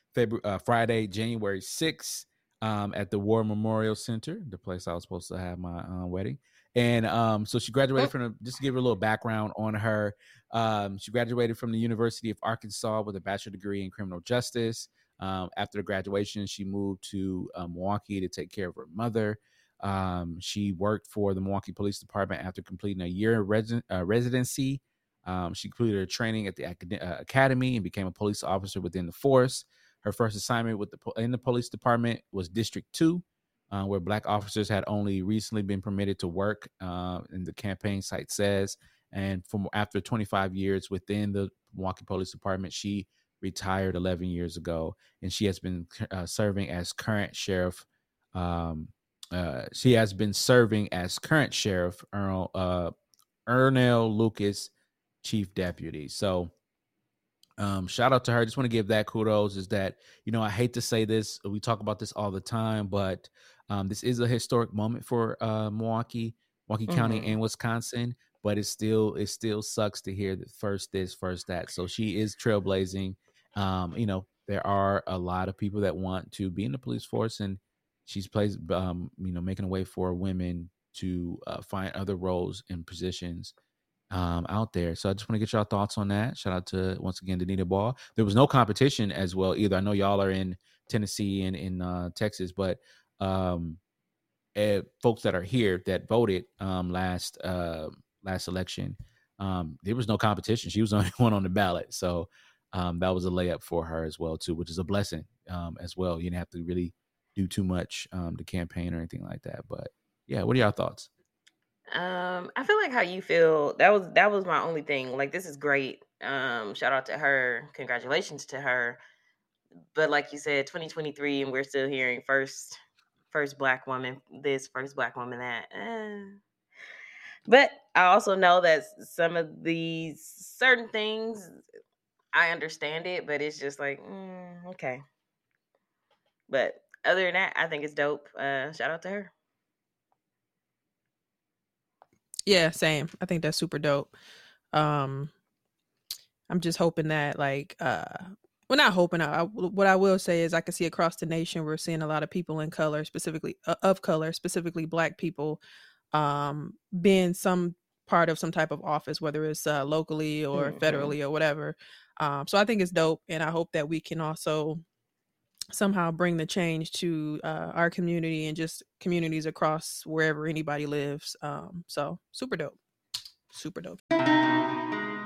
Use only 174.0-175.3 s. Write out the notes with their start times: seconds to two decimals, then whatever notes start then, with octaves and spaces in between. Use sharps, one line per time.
174.11 E4
174.19 C3
174.26 D#4
174.43 B2
174.68 B2
174.92 G#3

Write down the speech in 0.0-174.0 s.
February uh, Friday, January sixth, um, at the War Memorial Center, the place I was supposed to have my uh, wedding. And um, so she graduated from the, just to give her a little background on her. Um, she graduated from the University of Arkansas with a bachelor degree in criminal justice. Um, after the graduation, she moved to uh, Milwaukee to take care of her mother. Um, she worked for the Milwaukee Police Department after completing a year resi- uh, residency. Um, she completed her training at the acad- uh, academy and became a police officer within the force. Her first assignment with the in the police department was District Two, uh, where black officers had only recently been permitted to work. Uh, and the campaign site says, and from after 25 years within the Milwaukee Police Department, she retired 11 years ago, and she has been uh, serving as current sheriff. Um, uh, she has been serving as current sheriff Earl uh, Earnell Lucas, chief deputy. So, um, shout out to her. Just want to give that kudos. Is that you know I hate to say this, we talk about this all the time, but um, this is a historic moment for uh, Milwaukee, Milwaukee County, Mhm. and Wisconsin. But it still it still sucks to hear that first this, first that. So she is trailblazing. Um, you know, there are a lot of people that want to be in the police force, and she's plays um, you know making a way for women to uh, find other roles and positions um, out there. So I just want to get y'all thoughts on that. Shout out to once again Denita Ball. There was no competition as well either. I know y'all are in Tennessee and in uh, Texas, but um, eh, folks that are here that voted um, last uh, last election, um, there was no competition. She was the only one on the ballot, so um, that was a layup for her as well too, which is a blessing um, as well. You didn't have to really do too much um, to campaign or anything like that. But yeah, what are y'all thoughts? Um, I feel like how you feel. That was that was my only thing. Like this is great. Um, shout out to her. Congratulations to her. But like you said, 2023, and we're still hearing first first black woman this, first black woman that. eh. But I also know that some of these certain things, I understand it, but it's just like mm, okay. But other than that, I think it's dope. Uh, shout out to her. Yeah, same. I think that's super dope. Um I'm just hoping that like uh well not hoping I, I- what I will say is I can see across the nation we're seeing a lot of people in color specifically uh, of color specifically black people um being some part of some type of office whether it's uh, locally or Mhm. federally or whatever. Um so I think it's dope and I hope that we can also somehow bring the change to uh, our community and just communities across wherever anybody lives. Um, so super dope, super dope.